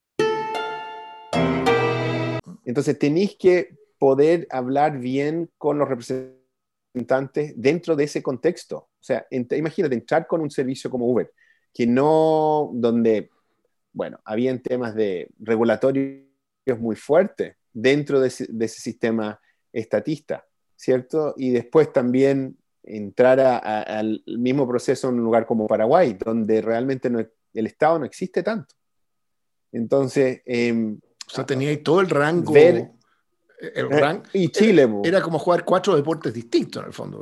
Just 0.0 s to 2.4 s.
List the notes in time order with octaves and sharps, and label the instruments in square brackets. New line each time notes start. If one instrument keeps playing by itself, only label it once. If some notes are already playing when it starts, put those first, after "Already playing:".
[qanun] A4
[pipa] F5
[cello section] E2 C3 [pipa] A#3 E5
[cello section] B2 E4 G#4 [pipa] G4 A#4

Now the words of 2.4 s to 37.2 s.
Entonces tenéis que poder hablar bien con los representantes dentro de ese contexto. O sea, imagínate entrar con un servicio como Uber, que no, donde, bueno, habían temas de regulatorios muy fuertes dentro de ese, sistema estatista, ¿cierto? Y después también entrar al mismo proceso en un lugar como Paraguay, donde realmente el Estado no existe tanto. Entonces... Em, o sea, tenía todo el rango el eh, y Chile era, como jugar cuatro deportes distintos en el fondo.